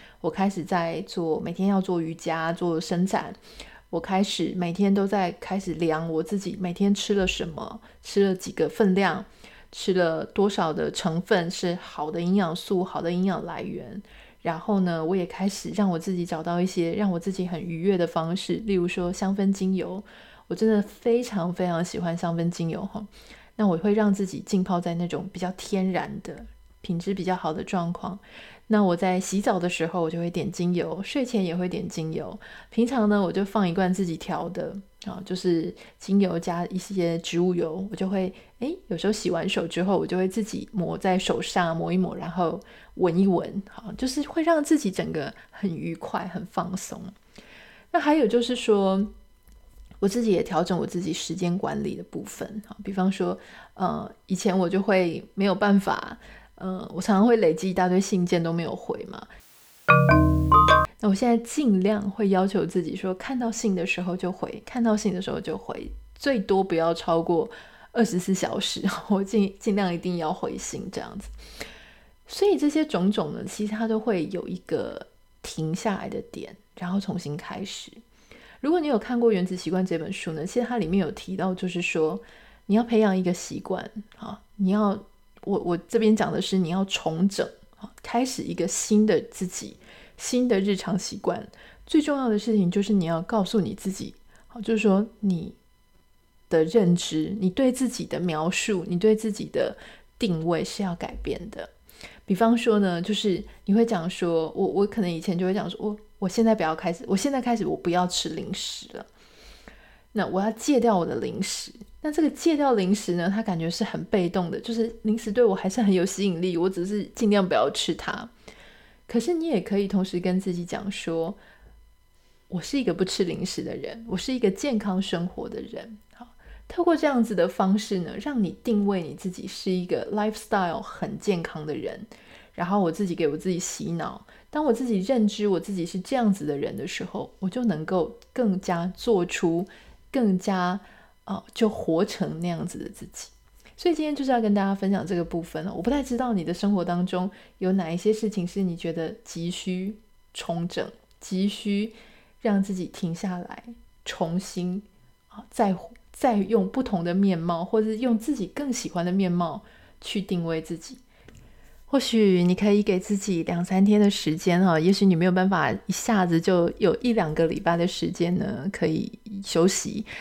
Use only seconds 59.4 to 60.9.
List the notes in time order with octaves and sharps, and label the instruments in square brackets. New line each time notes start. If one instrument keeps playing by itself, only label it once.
[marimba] C#3 F3
D#2 D#4
[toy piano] C6 D#6
[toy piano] B4 D#5 [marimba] C6 C#6 G6